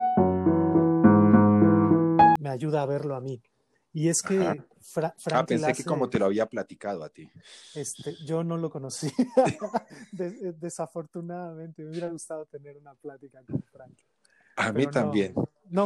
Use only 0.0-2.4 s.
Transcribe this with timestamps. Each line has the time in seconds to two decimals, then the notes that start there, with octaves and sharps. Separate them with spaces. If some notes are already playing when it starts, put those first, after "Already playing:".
Already playing: F#5
0.17 F#2
0.46 E3
0.75 E3
1.04 G#2
1.33 G#2
1.62 E3
1.91 E3
2.19 G#5